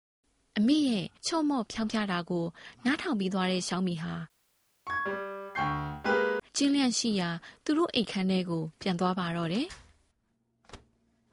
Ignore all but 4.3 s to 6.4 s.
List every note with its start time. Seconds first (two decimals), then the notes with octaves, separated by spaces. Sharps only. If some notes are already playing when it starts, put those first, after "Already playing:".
4.87 C#6 G#6
5.05 G3
5.55 D2 G5 C#6 G6 C7
6.04 G#3 A#3 G4 A#4 B4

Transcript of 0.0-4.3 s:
အမေရဲ့ချော့မော့ဖြောင်းပြတာကိုနားထောင်ပြီးသွားတဲ့ရှောင်းမီဟာ